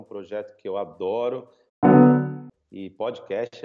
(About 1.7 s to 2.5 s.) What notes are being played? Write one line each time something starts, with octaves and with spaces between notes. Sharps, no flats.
D3 F#3 B3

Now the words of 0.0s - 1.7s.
projeto que eu adoro